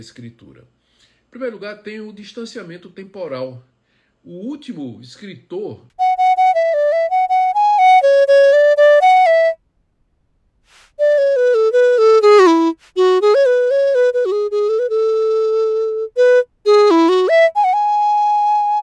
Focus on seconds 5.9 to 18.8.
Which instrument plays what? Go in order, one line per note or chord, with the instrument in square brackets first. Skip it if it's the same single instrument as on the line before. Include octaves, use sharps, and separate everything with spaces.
[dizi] F#5
F#5
F#5
E5
D5
E5
F#5
F#5
G#5
F#5
C#5
C#5
D5
D5
F#5
E5
D5
C#5
B4
A4
B4
A4
G#4
F#4
E4
F#4
G#4
C#5
B4
C#5
B4
B4
F#4
G#4
G#4
A4
B4
A4
B4
G#4
E4
F#4
E5
G#5
F#5
G#5